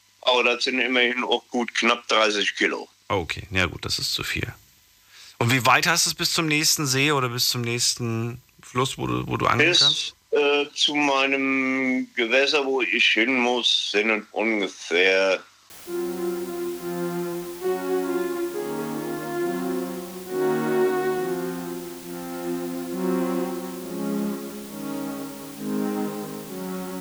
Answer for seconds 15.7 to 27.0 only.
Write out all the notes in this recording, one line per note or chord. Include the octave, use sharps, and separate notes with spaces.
F#3 C4 F4
F4
F4
F3 C4 F4
F#3 C#4 F#4
F4
D#3 A#3 C#4 G#4
F4
F#3 C4
D#3 A#3 C#4 F#4
F3 C4
F3 C4 F4
F#3 C4
F3 G#3 C#4
D#3 G#3 C#4
D#3 G#3 C4
F#3 C#4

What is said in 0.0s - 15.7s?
aber das sind immerhin auch gut knapp 30 Kilo. Oh, okay, ja gut, das ist zu viel. Und wie weit hast du es bis zum nächsten See oder bis zum nächsten Fluss, wo du, wo du angeln kannst? Bis äh, zu meinem Gewässer, wo ich hin muss, sind ungefähr,